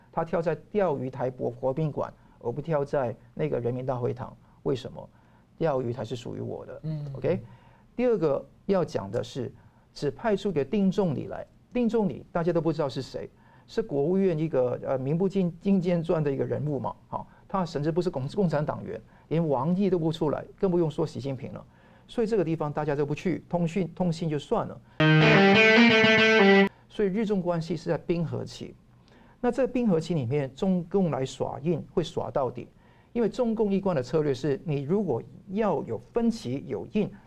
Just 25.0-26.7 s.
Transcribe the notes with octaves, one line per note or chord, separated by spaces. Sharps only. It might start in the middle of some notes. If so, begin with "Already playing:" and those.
Already playing: D#3
A3
G3
A3
A#3
A3
A3
A3
G3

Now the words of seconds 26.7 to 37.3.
所以日中关系是在冰河期。那这冰河期里面，中共来耍硬会耍到底。因为中共一贯的策略是，你如果要有分歧有硬，